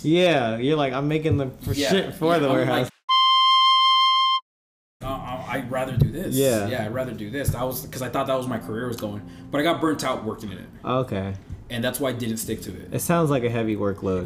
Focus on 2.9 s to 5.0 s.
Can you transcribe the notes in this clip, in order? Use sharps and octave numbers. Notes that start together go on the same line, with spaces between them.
C6